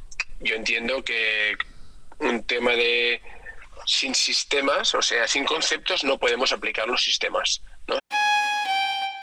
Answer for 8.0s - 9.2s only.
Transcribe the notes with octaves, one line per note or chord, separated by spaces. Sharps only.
G#5
G5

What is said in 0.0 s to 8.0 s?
Yo entiendo que un tema de sin sistemas, o sea, sin conceptos, no podemos aplicar los sistemas, ¿no?